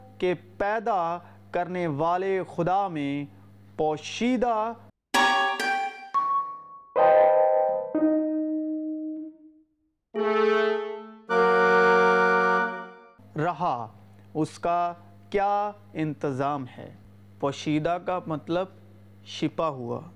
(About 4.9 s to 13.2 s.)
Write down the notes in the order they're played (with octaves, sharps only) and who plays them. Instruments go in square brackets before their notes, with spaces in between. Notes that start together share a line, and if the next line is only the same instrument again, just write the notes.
[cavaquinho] G4 C#5 A#5 C#6
G5
[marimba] C#6
[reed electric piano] B4 C5 D#5 G5 A5
D#4
[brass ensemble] A3 [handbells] G#4
[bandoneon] F#3 A#3 A#4 D6 F#6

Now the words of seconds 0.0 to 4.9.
کے پیدا کرنے والے خدا میں پوشیدہ